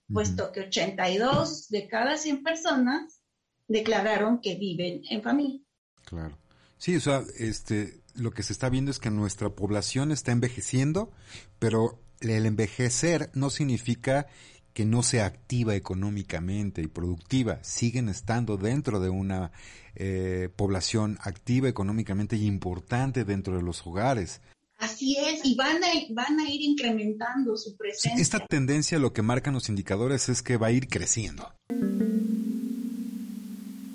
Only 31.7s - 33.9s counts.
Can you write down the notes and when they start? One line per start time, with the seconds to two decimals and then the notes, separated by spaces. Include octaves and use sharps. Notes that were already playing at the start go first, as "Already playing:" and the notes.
Already playing: A#3 C4
31.82 G3
32.00 A3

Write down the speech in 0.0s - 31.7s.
puesto que 82 de cada 100 personas declararon que viven en familia. Claro. Sí, o sea, este, lo que se está viendo es que nuestra población está envejeciendo, pero el envejecer no significa que no sea activa económicamente y productiva, siguen estando dentro de una eh, población activa económicamente y importante dentro de los hogares. Así es, y van a, van a ir incrementando su presencia. esta tendencia lo que marcan los indicadores es que va a ir creciendo.